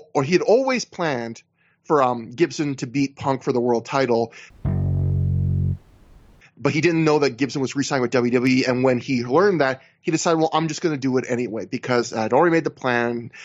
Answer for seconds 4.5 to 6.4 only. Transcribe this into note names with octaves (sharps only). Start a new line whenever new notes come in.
F#1 F#2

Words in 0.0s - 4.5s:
or he had always planned for um, Gibson to beat Punk for the world title,